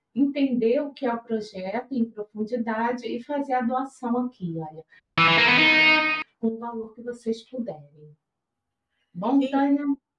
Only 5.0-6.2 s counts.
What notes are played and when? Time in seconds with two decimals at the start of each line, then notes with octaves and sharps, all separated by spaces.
5.18 E3
5.28 E3
5.38 A#3
5.48 B3
5.58 D#4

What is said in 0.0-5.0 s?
entender o que é o projeto em profundidade e fazer a doação aqui, olha,